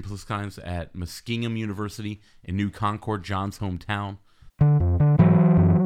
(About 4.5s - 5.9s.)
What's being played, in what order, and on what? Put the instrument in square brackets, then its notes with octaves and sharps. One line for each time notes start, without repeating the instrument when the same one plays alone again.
[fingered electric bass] D3
F2
D3
G#2 E3 F#3
F#2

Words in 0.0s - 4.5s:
political science at Muskingum University in New Concord, John's hometown.